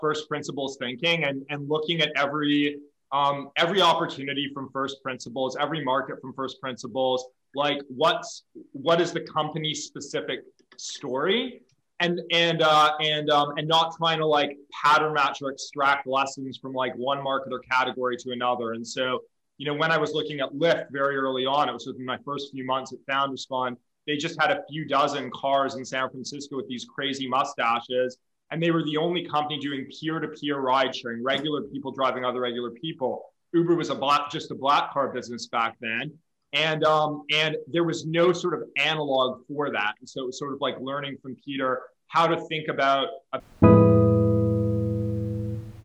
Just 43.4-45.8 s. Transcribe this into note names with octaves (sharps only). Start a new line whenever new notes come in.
F2 A2 G#3 E4 B4 D#6